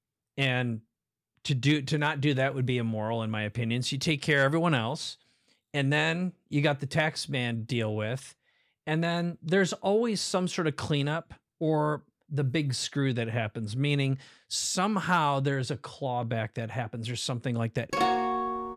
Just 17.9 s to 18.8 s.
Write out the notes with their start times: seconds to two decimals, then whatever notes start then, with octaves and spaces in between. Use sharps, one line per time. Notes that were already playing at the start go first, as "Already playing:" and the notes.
17.93 C#5
17.97 A#3
18.01 F#4